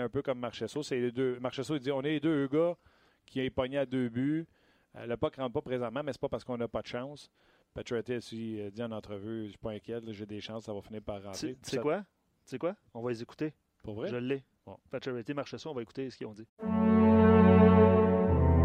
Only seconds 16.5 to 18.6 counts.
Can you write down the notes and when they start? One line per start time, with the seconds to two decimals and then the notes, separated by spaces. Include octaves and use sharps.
16.62 F#2 F#3 A3
18.34 E2 C3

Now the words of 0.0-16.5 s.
un peu comme Marchesso, c'est les deux. Marchesso, il dit on est les deux gars qui ont pogné à deux buts. Euh, le puck ne rentre pas présentement, mais c'est pas parce qu'on n'a pas de chance. Paturity aussi dit en entrevue, je suis pas inquiet, j'ai des chances, ça va finir par rentrer. Tu sais quoi? Tu sais quoi? On va les écouter. Pour vrai? Je l'ai. Bon. Paturity, Marchesso, on va écouter ce qu'ils ont dit.